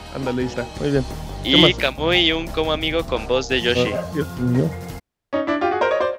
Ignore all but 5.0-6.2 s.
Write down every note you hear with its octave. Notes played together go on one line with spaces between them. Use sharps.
C#4 D#4
D4 E4
F4 G4
F#4 G#4
A#4 C5
C#5 D#5
C5 D5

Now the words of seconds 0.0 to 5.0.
Ándale, ahí está. Muy bien. ¿Qué Y? Kamui, un como amigo con voz de Yoshi. Ay, Dios mío.